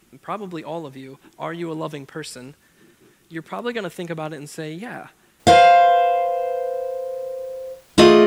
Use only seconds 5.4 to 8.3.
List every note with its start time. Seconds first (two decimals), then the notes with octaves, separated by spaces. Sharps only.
5.47 B4 C5 F5
7.98 A3 F4 G#4 D5 D#5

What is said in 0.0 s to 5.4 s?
probably all of you, are you a loving person? You're probably going to think about it and say, yeah.